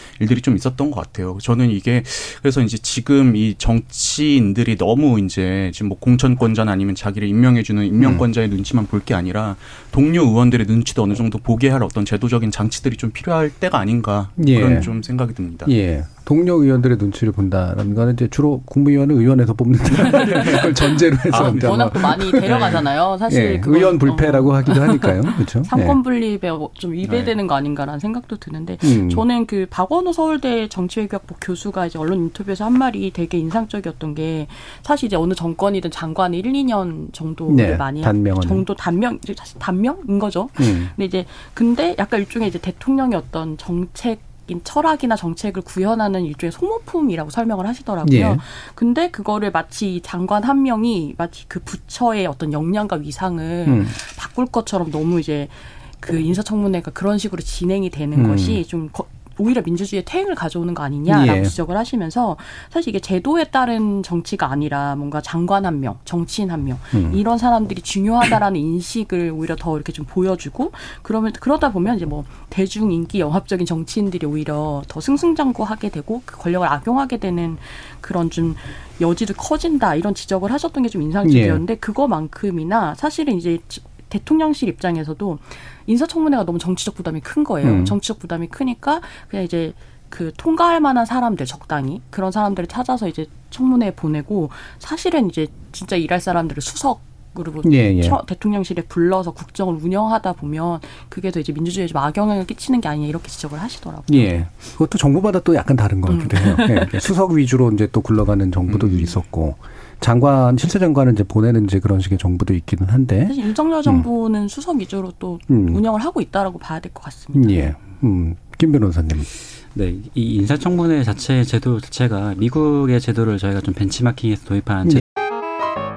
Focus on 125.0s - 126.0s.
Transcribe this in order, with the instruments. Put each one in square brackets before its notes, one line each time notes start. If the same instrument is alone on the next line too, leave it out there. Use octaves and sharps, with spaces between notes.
[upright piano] G#4 [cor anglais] G5
[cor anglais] A#3
E4
[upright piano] D#5 B5 C6
[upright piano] G#1 [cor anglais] C#5